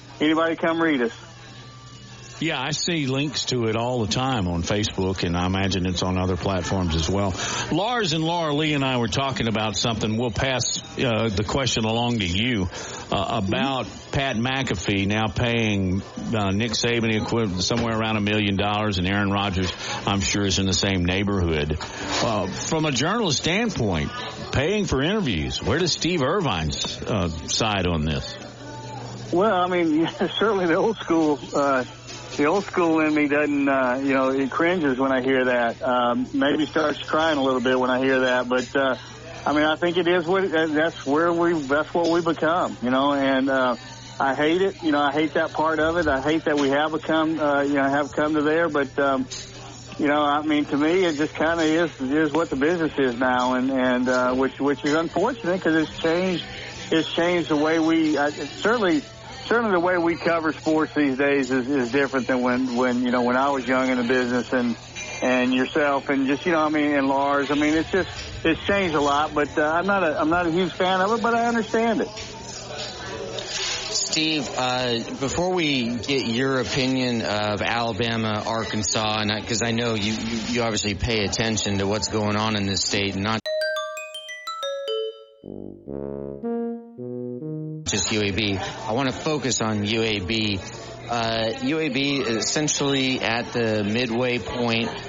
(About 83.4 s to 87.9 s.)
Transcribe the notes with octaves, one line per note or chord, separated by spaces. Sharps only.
D#5
G6
D6
D#7
G7
B6
E6
C#5
A4
G1
C#2
A#3
B2
D#3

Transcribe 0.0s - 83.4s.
anybody to come read us. Yeah, I see links to it all the time on Facebook, and I imagine it's on other platforms as well. Lars and Laura Lee and I were talking about something. We'll pass uh, the question along to you uh, about Pat McAfee now paying uh, Nick Saban equivalent somewhere around a million dollars, and Aaron Rodgers, I'm sure, is in the same neighborhood. Uh, from a journalist standpoint, paying for interviews, where does Steve Irvine's uh, side on this? Well, I mean, certainly the old school, uh, the old school in me doesn't, uh, you know, it cringes when I hear that. Um, maybe starts crying a little bit when I hear that, but, uh, I mean, I think it is what, that's where we, that's what we become, you know, and, uh, I hate it. You know, I hate that part of it. I hate that we have become, uh, you know, have come to there, but, um, you know, I mean, to me, it just kind of is is what the business is now, and and uh, which which is unfortunate because it's changed. It's changed the way we uh, certainly certainly the way we cover sports these days is, is different than when when you know when I was young in the business and and yourself and just you know I mean and Lars. I mean, it's just it's changed a lot, but uh, I'm not a I'm not a huge fan of it, but I understand it. Steve, uh, before we get your opinion of Alabama, Arkansas, and because I, I, know you, you, you, obviously pay attention to what's going on in this state, and not